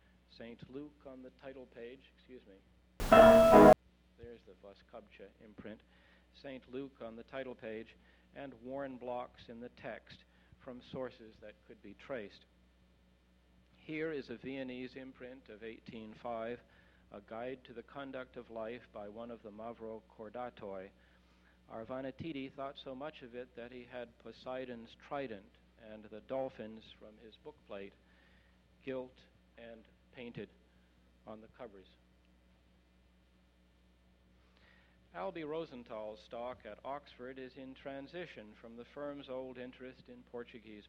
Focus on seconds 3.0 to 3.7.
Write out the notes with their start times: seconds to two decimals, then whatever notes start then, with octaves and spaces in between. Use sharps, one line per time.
3.12 A#2 A#3 E5
3.52 D#3 G#3 B3